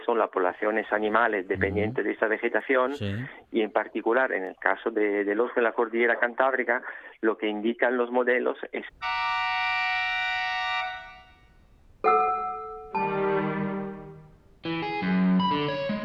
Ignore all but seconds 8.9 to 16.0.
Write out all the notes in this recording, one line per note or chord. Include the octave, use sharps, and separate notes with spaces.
E5 F#5 A#5 D6
A4 F#5 E6
D#3 G3 A5
E3
G#4
F#2
B5
D3
C#5
G#3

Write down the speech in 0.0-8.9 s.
son las poblaciones animales dependientes de esa vegetación y en particular en el caso de, del oso de la cordillera cantábrica lo que indican los modelos es